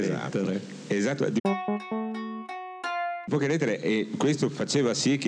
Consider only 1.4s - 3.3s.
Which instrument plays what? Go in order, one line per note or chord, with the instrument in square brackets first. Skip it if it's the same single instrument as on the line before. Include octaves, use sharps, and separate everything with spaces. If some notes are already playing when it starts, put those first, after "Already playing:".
[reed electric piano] G3 [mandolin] F#4
[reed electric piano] G#3
[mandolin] F#4
[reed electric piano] A3
[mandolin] F#4
F#4
F4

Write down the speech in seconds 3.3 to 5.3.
poche lettere e questo faceva sì che